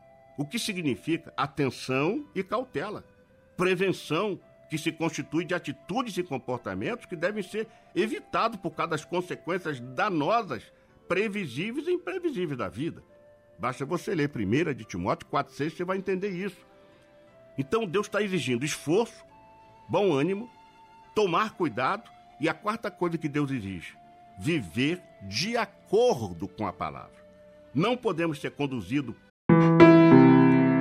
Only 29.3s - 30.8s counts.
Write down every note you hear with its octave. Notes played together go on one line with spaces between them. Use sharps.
E3
E4
C3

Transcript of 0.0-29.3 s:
O que significa atenção e cautela. Prevenção, que se constitui de atitudes e comportamentos que devem ser evitados por causa das consequências danosas, previsíveis e imprevisíveis da vida. Basta você ler 1 de Timóteo 4,6, você vai entender isso. Então Deus está exigindo esforço, bom ânimo, tomar cuidado e a quarta coisa que Deus exige: viver de acordo com a palavra. Não podemos ser conduzidos